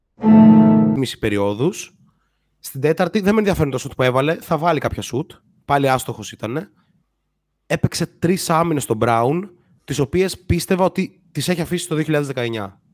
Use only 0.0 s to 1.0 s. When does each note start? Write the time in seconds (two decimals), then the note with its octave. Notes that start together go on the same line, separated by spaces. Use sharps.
0.20 G#2 B2 D#3 F3 A3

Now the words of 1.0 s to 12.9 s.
περιόδους, στην τέταρτη δεν με ενδιαφέρει το σουτ που έβαλε. Θα βάλει κάποια σουτ. Πάλι άστοχος ήταν. Έπαιξε τρεις άμυνες στον Brown, τις οποίες πίστευα ότι τις έχει αφήσει το 2019.